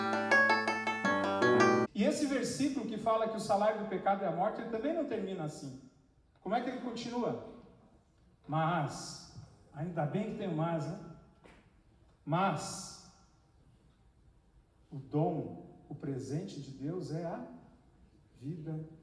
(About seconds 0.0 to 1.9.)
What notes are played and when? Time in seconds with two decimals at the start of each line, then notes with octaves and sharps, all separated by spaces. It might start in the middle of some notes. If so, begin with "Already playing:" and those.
Already playing: A2 G3
0.13 D4
0.31 C#5
0.49 A4
0.68 A4
0.87 A4
1.04 G2 C#4
1.24 G3
1.41 B2 C#4
1.54 A2
1.60 G4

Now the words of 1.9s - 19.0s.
E esse versículo que fala que o salário do pecado é a morte, ele também não termina assim. Como é que ele continua? Mas, ainda bem que tem o mas, né? Mas, o dom, o presente de Deus é a vida